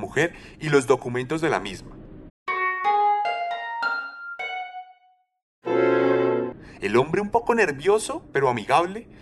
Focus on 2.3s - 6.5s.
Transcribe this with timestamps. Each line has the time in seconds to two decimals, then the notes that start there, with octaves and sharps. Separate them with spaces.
2.48 F#4
2.84 G#4
3.25 F5
3.51 A#5
3.83 F6
4.39 F#5
5.66 B2 C#4 F4 F#4 A4 B4 C5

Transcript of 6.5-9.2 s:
El hombre, un poco nervioso, pero amigable,